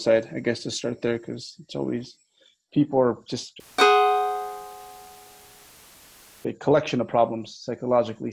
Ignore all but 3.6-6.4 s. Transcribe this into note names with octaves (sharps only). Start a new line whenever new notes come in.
G#4 C5 F#5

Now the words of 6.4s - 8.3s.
a collection of problems, psychologically